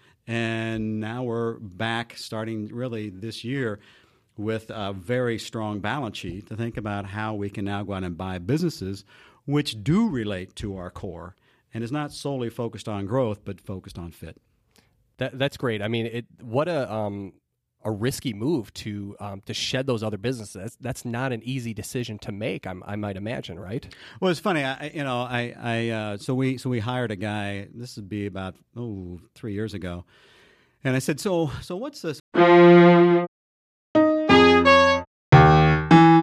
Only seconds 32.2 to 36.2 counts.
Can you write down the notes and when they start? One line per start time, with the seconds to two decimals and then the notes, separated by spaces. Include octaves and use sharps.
32.36 F3
33.95 D#4
34.29 F2 G#4
34.65 C#5
35.32 D#2
35.91 E3